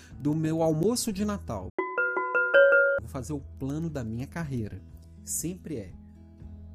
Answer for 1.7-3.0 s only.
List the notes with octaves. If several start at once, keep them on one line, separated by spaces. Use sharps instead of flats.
F#4
B4
F#4
B4
B4 C#5
B4